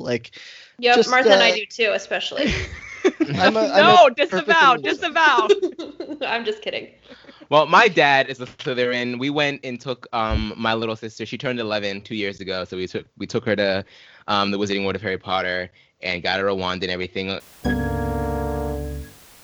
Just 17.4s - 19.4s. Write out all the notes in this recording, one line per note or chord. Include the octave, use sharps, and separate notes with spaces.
C#2 G2 D3 A#3 B3 C#4 G#6